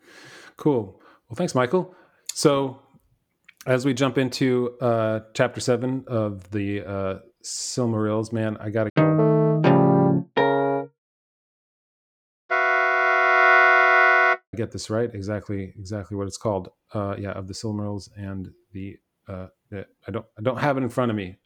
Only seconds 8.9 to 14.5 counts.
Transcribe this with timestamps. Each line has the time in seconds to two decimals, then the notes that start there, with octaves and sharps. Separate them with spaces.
8.97 G2 D#3
9.18 A3
9.64 A2 C#3 F3 G3
10.37 C#3 A#4
12.51 F#4 B4 E5 F5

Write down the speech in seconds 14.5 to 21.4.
get this right. Exactly, exactly what it's called. Uh, yeah, of the Silmarils and the. Uh, the- I don't. I don't have it in front of me.